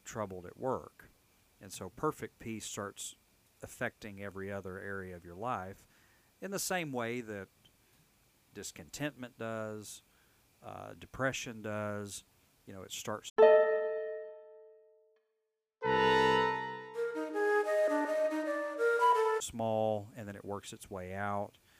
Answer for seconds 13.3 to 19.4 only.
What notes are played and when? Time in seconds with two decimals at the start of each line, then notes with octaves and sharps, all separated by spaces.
13.38 A4 D#5
15.84 C2 A4 B4 A#5
16.95 A#4
17.14 D#4
17.33 G#4
17.65 D#5
17.89 D4
18.07 D#5
18.30 D#4
18.46 D5
18.78 A#4
19.00 B5
19.15 A4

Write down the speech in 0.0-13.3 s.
troubled at work. And so perfect peace starts affecting every other area of your life in the same way that discontentment does, uh, depression does. You know, it starts